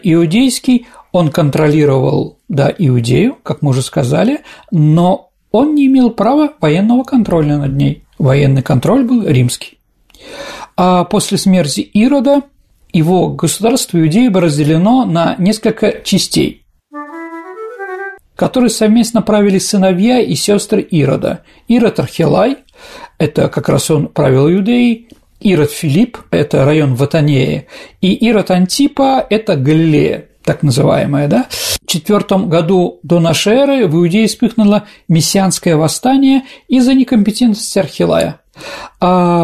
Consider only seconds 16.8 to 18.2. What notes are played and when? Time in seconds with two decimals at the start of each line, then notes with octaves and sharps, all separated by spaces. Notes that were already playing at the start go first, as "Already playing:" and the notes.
16.92 D4
17.06 D4
17.11 E4
17.30 E4
17.43 F#4
17.55 A4
17.69 B4
17.77 G4
17.87 F#4
17.97 G4